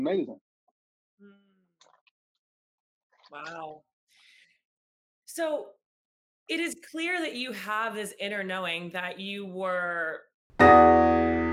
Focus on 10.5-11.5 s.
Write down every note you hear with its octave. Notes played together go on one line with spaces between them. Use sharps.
E2 F#4 G#4 D5 D#6 A#6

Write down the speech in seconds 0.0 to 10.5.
amazing. Mm. Wow. So it is clear that you have this inner knowing that you were